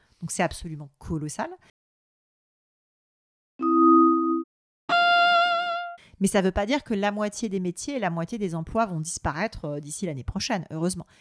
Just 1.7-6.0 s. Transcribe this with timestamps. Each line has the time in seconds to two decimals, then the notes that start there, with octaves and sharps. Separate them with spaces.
3.59 C4 E4 D#6
4.89 F5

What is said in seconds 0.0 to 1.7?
Donc c'est absolument colossal.